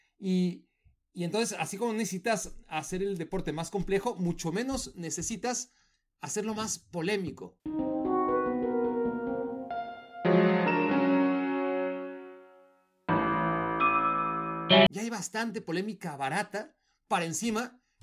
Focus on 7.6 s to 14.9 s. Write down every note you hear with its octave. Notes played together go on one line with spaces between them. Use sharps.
D#4
C4
F#4
B4
B3
A#4
A#4
A#3
C4
F5
F3 F#3 G#3
D4 A#4 A#5 E7
F#3 C#4
A1
D6 E6 D#7
F#3 G3 C#5 E5 G#5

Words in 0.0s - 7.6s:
y, y entonces, así como necesitas hacer el deporte más complejo, mucho menos necesitas hacerlo más polémico.